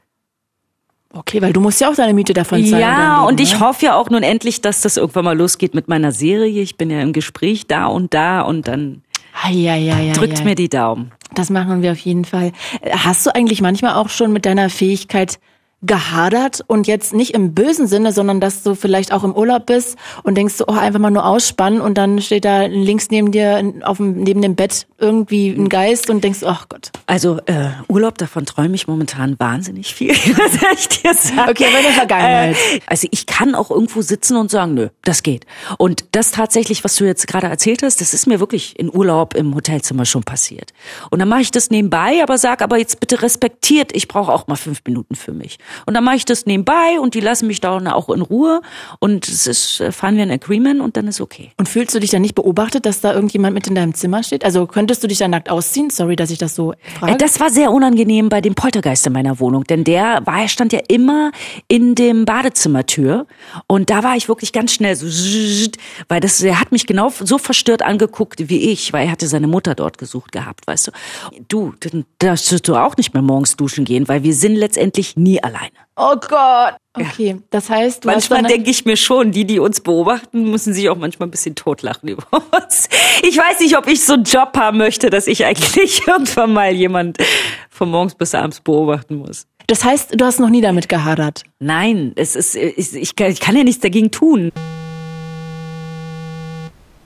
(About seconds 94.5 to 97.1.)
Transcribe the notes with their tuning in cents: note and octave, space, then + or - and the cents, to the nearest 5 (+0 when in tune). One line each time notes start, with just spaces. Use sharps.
E3 -40